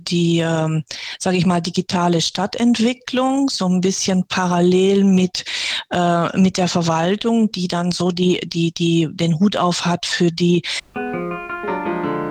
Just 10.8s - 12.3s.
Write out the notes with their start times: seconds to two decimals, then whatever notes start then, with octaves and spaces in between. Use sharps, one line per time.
10.96 G#3 B3
11.13 F3
11.31 F4
11.50 F4
11.63 G#3
11.68 F#3 D4
11.85 F3 G#3
12.03 D3 G#3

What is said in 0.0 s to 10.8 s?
die, ähm, sage ich mal, digitale Stadtentwicklung, so ein bisschen parallel mit äh, mit der Verwaltung, die dann so die die die den Hut auf hat für die